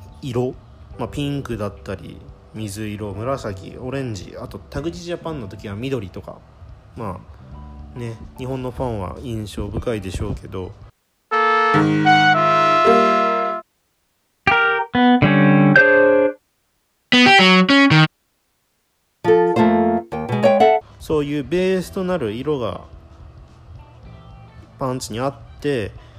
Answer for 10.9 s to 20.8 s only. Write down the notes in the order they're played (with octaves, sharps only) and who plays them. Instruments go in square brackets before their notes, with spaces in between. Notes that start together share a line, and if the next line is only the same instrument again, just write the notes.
[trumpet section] A#3 A4
[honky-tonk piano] G#2 D#3
[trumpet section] F#5
F4 E5
[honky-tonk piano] G3 A#3
[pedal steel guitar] G4 A#4
B3
D3 G3 C#4
D4 G#4 C5 C#5 G6
[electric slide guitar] B3
G4
F#3
C#4
D#3
[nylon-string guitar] F3 A4
F2 A3 A#3 F4 C5
D#2 G5
B2 G#3
G#3 C#5 E5 G5
A4 E5 F#5